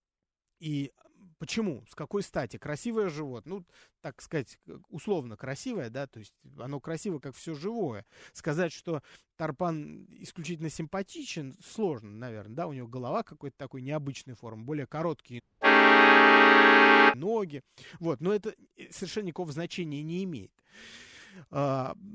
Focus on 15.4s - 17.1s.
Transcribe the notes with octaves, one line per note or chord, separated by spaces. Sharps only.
A3 C#4 D#4 G4 G#4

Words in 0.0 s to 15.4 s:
И почему? С какой стати? Красивое животное, ну, так сказать, условно красивое, да, то есть оно красиво, как все живое. Сказать, что Тарпан исключительно симпатичен, сложно, наверное, да, у него голова какой-то такой необычной формы, более короткие